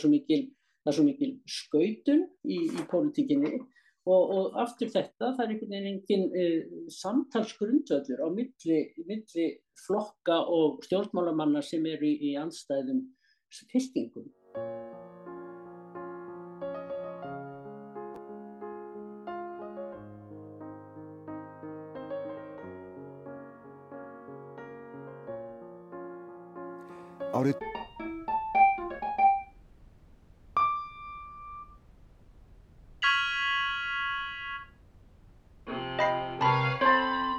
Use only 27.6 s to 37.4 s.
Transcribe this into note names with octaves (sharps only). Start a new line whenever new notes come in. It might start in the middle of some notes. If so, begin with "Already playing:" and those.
A4
A#5
E4
A5
G5
F4
C#5
G#5
G5
D6
C#6 F6 G#6 B6 F7 F#7
C3 F3
D#5 G5 B5 C7
C3 A#4 B4 C#5 F5 A5 B5
C4 A4 C5 C#5 A5 B5